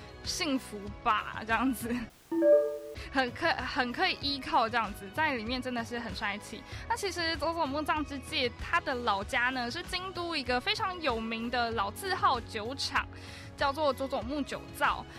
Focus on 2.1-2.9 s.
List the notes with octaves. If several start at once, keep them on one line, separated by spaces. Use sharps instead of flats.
E4
D5
A4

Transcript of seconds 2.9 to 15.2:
很可很可以依靠，这样子在里面真的是很帅气。那其实佐佐木藏之介他的老家呢是京都一个非常有名的老字号酒厂。叫做佐佐木酒造。